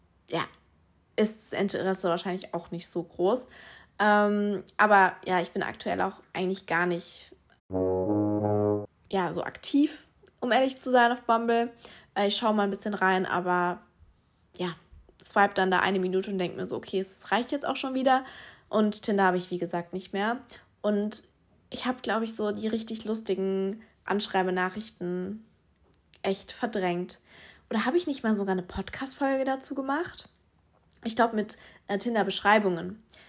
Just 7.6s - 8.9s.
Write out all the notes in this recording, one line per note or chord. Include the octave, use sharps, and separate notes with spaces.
F#2
G#2
G#2